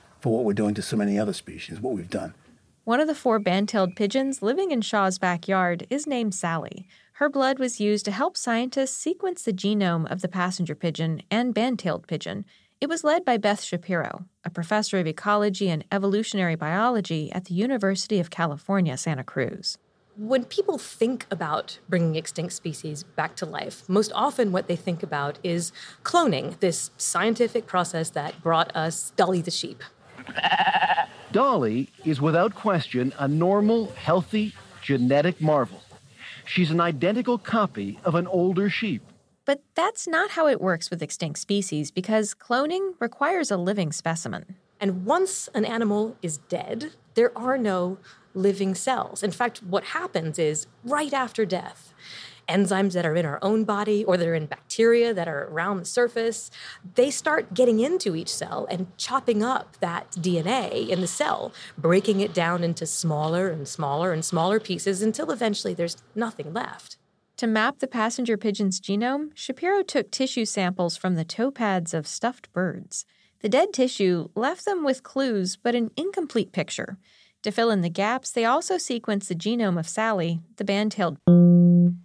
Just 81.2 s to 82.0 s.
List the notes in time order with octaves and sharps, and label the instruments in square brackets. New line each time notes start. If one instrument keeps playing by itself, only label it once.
[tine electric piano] F3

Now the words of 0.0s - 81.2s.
for what we're doing to so many other species, what we've done. One of the four band tailed pigeons living in Shaw's backyard is named Sally. Her blood was used to help scientists sequence the genome of the passenger pigeon and band tailed pigeon. It was led by Beth Shapiro, a professor of ecology and evolutionary biology at the University of California, Santa Cruz. When people think about bringing extinct species back to life, most often what they think about is cloning, this scientific process that brought us Dolly the sheep. Dolly is without question a normal, healthy, genetic marvel. She's an identical copy of an older sheep. But that's not how it works with extinct species because cloning requires a living specimen. And once an animal is dead, there are no living cells. In fact, what happens is right after death, enzymes that are in our own body or that are in bacteria that are around the surface, they start getting into each cell and chopping up that DNA in the cell, breaking it down into smaller and smaller and smaller pieces until eventually there's nothing left. To map the passenger pigeon's genome, Shapiro took tissue samples from the toe pads of stuffed birds. The dead tissue left them with clues, but an incomplete picture. To fill in the gaps, they also sequenced the genome of Sally, the band tailed